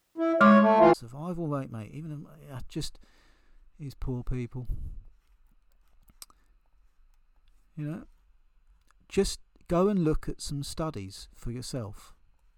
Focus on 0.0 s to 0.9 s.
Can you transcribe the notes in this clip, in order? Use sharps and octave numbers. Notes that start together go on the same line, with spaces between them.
E4
G#3 C#5 C6 D6
A3
E3 F4